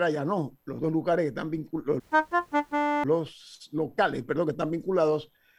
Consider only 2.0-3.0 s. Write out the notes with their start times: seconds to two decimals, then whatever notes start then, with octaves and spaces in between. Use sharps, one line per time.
2.13 D#4
2.33 F4
2.53 D4
2.73 D4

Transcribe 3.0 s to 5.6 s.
los locales, perdón, que están vinculados